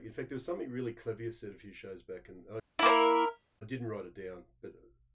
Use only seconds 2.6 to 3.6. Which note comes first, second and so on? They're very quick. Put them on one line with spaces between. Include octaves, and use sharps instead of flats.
E4 A#3 C5 A#4